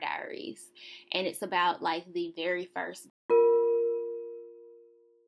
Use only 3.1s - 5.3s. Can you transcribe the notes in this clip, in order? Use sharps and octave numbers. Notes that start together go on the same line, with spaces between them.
F4 A#4